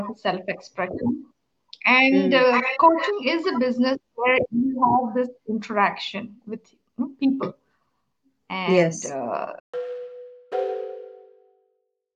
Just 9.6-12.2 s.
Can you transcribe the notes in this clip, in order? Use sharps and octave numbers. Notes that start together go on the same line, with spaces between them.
B4
G4 A4 B4 C5 F#5